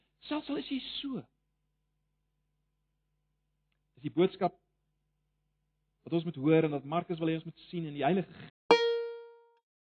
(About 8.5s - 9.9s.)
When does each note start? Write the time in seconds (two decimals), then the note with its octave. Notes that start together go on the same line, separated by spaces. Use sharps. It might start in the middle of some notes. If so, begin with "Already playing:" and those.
8.71 A#4